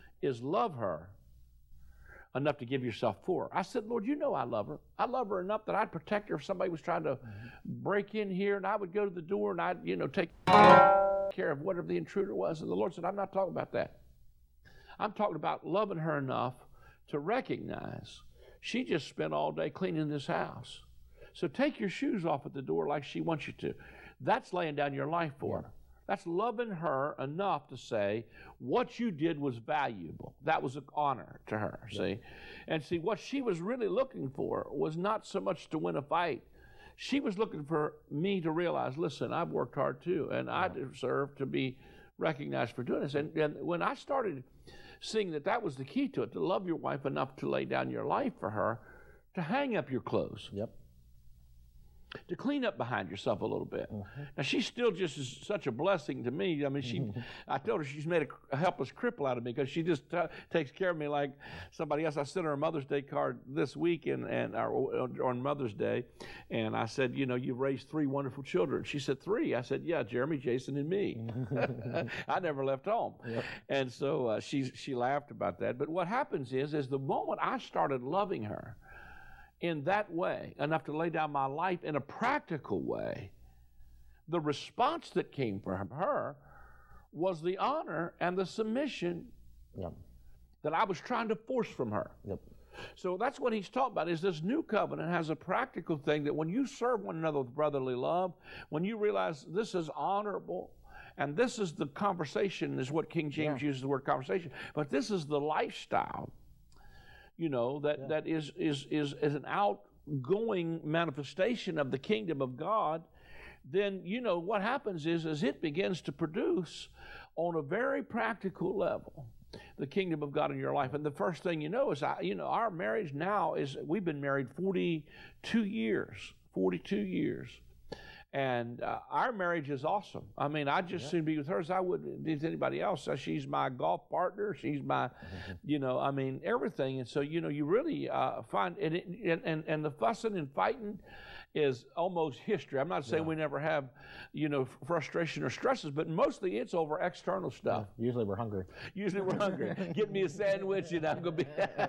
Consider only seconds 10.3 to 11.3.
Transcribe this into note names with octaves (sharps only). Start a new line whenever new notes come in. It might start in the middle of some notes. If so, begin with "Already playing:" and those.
F#3
G#3
F3
F#3
G3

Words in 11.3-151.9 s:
care of whatever the intruder was. And the Lord said, I'm not talking about that. I'm talking about loving her enough to recognize she just spent all day cleaning this house. So take your shoes off at the door like she wants you to. That's laying down your life for her. That's loving her enough to say what you did was valuable. That was an honor to her, yeah. see? And see, what she was really looking for was not so much to win a fight. She was looking for me to realize, listen, I've worked hard too, and yeah. I deserve to be recognized for doing this. And, and when I started seeing that that was the key to it, to love your wife enough to lay down your life for her, to hang up your clothes. Yep to clean up behind yourself a little bit. Mm-hmm. Now she's still just such a blessing to me. I mean, she, mm-hmm. I told her she's made a, helpless cripple out of me because she just t- takes care of me like somebody else. I sent her a Mother's Day card this week and and on Mother's Day, and I said, you know, you've raised three wonderful children. She said three. I said, yeah, Jeremy, Jason, and me. I never left home, yep. and so uh, she she laughed about that. But what happens is, is the moment I started loving her in that way, enough to lay down my life in a practical way, the response that came from her was the honor and the submission yep. that I was trying to force from her. Yep. So that's what he's talking about is this new covenant has a practical thing that when you serve one another with brotherly love, when you realize this is honorable, and this is the conversation, is what King James yeah. uses the word conversation, but this is the lifestyle you know, that, yeah. that is, is, is, is an outgoing manifestation of the kingdom of God, then, you know, what happens is, as it begins to produce on a very practical level the kingdom of God in your life. And the first thing you know is, I, you know, our marriage now is, we've been married 42 years, 42 years. And uh, our marriage is awesome. I mean, I just yeah. soon be with her as I would be with anybody else. She's my golf partner. She's my, you know, I mean, everything. And so, you know, you really uh, find, and, it, and, and, and the fussing and fighting is almost history. I'm not saying yeah. we never have, you know, frustration or stresses, but mostly it's over external stuff. Yeah. Usually we're hungry. Usually we're hungry. Get me a sandwich and I'm going to be,